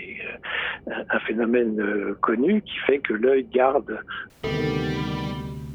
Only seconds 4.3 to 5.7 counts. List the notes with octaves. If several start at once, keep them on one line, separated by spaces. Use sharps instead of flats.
D2 C3 D#3 G3 B3 A4